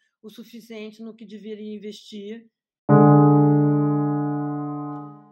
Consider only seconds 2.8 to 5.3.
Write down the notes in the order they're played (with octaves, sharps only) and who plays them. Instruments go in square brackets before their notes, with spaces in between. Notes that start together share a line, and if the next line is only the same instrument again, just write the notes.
[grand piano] D3 G#3